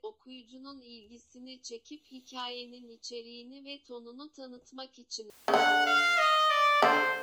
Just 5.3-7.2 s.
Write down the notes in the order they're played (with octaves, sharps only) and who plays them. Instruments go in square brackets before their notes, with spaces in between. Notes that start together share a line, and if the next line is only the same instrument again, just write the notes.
[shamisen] C#3
[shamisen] D3 [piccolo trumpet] F#5
[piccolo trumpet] F5
D#5
D5
[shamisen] D3 [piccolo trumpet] C5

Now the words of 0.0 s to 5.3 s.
okuyucunun ilgisini çekip hikayenin içeriğini ve tonunu tanıtmak için